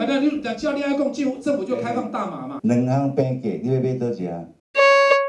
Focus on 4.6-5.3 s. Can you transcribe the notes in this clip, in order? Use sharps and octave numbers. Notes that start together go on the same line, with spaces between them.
C#5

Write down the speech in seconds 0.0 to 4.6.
那你叫你爱共进，政府就开放大麻嘛？两行变给，你要买多少？